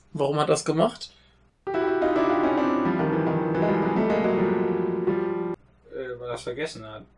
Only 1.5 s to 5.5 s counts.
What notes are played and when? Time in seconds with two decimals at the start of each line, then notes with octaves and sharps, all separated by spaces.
1.67 G4
1.74 E4 F#4
1.82 G4
1.87 E4 F#4
2.02 D#4 F4
2.16 D4 E4
2.23 F#4
2.30 F4 G4
2.43 C#4 D#4
2.57 C4 D4
2.85 F3 G3
2.99 D#3 F3
3.12 E3
3.27 D#3
3.41 E3
3.55 E3 F#3
3.62 G#3
3.68 F3 G3
3.82 F#3 G#3
3.96 G3 A3
4.10 G#3 A#3
4.24 F#3 G#3
4.37 F3 G3
5.07 F3 G3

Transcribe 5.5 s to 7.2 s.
Äh, weil er es vergessen hat.